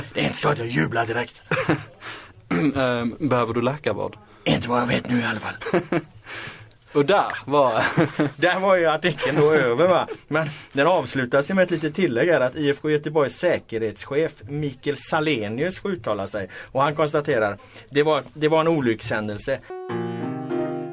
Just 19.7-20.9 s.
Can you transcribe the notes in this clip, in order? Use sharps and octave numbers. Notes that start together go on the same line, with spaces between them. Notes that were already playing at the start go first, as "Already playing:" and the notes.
Already playing: F#4
A#2 F3
C3 D#3
C3 D#3 F4
D#4
F4